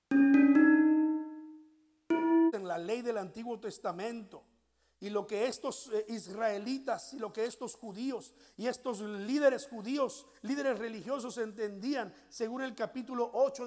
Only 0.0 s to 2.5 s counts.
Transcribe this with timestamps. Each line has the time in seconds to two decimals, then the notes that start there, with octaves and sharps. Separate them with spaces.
0.11 C#4
0.34 D4
0.55 D#4
2.10 E4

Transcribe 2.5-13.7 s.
en la ley del Antiguo Testamento y lo que estos eh, israelitas y lo que estos judíos y estos líderes judíos, líderes religiosos entendían, según el capítulo 8